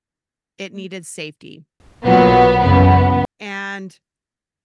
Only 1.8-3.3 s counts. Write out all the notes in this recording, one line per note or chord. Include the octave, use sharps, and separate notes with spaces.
B1 A#2 F#3 B3
F#2 C#3 E3 B3